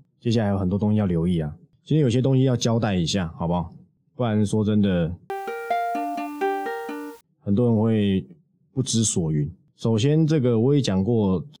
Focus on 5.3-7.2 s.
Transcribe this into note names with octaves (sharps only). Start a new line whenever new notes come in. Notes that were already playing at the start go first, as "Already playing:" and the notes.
Already playing: G4
A#4
F5
D4
D4
G4
A#4
D4